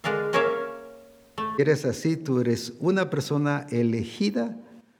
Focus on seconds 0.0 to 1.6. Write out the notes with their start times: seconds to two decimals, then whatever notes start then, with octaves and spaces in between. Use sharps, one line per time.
0.04 D3 G#3 D4 A#4 F5
0.33 A#3 C#4 A#4 C#5 E5 F5
1.38 A3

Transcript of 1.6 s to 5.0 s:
eres así, tú eres una persona elegida